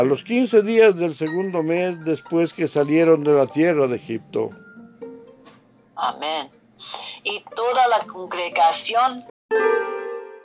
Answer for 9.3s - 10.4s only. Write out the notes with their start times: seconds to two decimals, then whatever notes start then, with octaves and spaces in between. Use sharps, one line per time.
9.51 A4
9.55 C5
9.59 G4
9.64 A#4